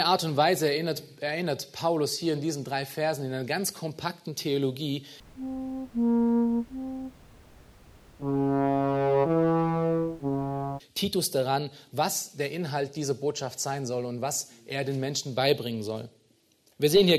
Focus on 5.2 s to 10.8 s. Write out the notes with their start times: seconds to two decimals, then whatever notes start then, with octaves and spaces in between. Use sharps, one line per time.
5.36 C4
5.93 A#3
6.70 C4
8.22 C#3
9.26 E3
10.22 C#3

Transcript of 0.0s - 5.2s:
Art und Weise erinnert, erinnert Paulus hier in diesen drei Versen in einer ganz kompakten Theologie